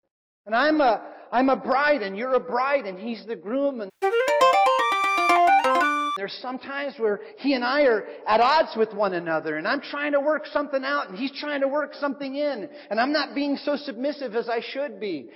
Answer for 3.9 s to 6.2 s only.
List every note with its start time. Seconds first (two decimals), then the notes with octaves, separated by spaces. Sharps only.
4.02 G4
4.11 A#4
4.20 C5
4.27 A#4 D5
4.40 C5 F5
4.53 D5 G5
4.66 C5 A#5
4.78 A#4 D6
4.92 G4
5.04 G4
5.18 F4
5.29 F4
5.36 F5
5.47 D4 G5
5.59 A#5
5.64 C4
5.69 C6
5.75 F4
5.81 D4 D6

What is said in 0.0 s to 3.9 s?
And I'm a, I'm a bride and you're a bride and he's the groom and